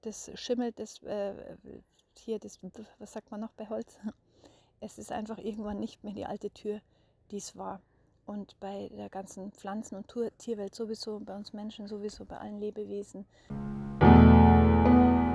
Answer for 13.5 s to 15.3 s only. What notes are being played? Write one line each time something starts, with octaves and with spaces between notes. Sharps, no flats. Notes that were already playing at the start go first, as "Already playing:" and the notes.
Already playing: C#2
E2 B2 A3
B3